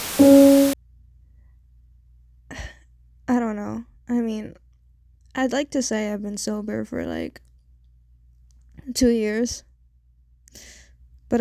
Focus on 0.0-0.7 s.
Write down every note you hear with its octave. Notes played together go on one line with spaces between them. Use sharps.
C#4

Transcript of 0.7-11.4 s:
I don't know. I mean, I'd like to say I've been sober for like 2 years. But